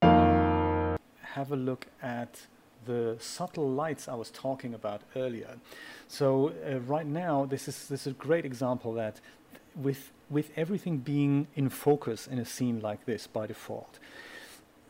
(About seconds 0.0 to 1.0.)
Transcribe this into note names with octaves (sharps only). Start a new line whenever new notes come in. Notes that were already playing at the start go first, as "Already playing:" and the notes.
F2 D#3 A#3 F5